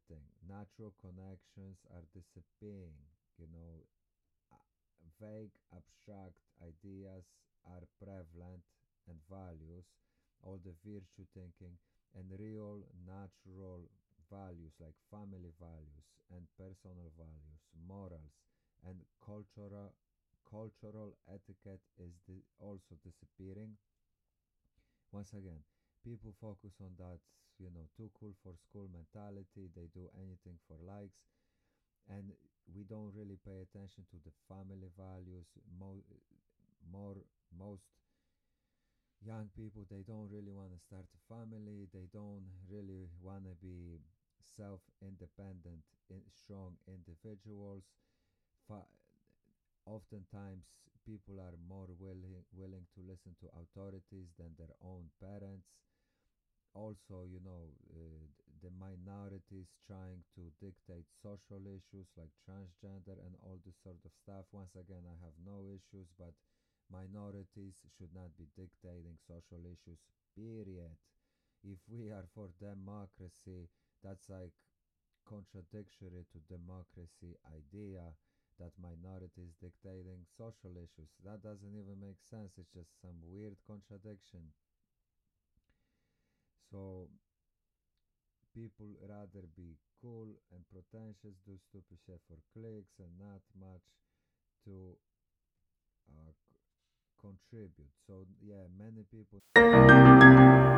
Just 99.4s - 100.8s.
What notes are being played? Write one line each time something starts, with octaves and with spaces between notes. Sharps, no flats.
A#3 A#6
C2
C3 G6
C3
C3 G#6
C3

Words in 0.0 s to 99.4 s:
thing natural connections are disappearing you know vague abstract ideas are prevalent and values all the virtue thinking and real natural values like family values and personal values morals and cultural cultural etiquette is di- also disappearing. Once again, people focus on that, you know, too cool for school mentality. They do anything for likes, and we don't really pay attention to the family values. Mo- more most young people they don't really want to start a family. They don't really want to be self-independent, in, strong individuals. Fa- oftentimes people are more willing willing to listen to authorities than their own parents also you know uh, the minorities trying to dictate social issues like transgender and all this sort of stuff. Once again i have no issues but minorities should not be dictating social issues period. If we are for democracy that's like contradictory to democracy idea that minorities dictating social issues. That doesn't even make sense. It's just some weird contradiction so people rather be cool and pretentious, do stupid shit for clicks and not much to uh, contribute. So yeah, many people